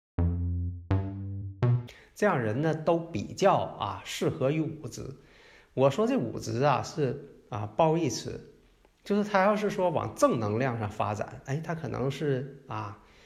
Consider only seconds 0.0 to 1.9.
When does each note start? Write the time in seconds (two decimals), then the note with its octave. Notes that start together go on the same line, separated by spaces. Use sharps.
0.18 F2
0.91 G2
1.62 B2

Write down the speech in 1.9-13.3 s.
这样人呢都比较啊适合于武职。我说这武职啊是啊褒义词，就是他要是说往正能量上发展，哎，他可能是啊